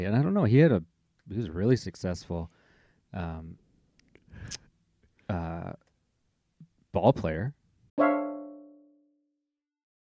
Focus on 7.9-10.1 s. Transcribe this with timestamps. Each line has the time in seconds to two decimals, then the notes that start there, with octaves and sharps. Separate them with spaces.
7.98 D4 C5 C#5 E5 F5